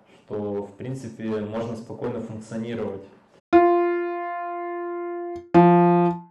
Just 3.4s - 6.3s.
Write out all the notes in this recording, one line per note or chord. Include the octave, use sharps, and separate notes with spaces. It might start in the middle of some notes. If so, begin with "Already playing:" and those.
F4
F3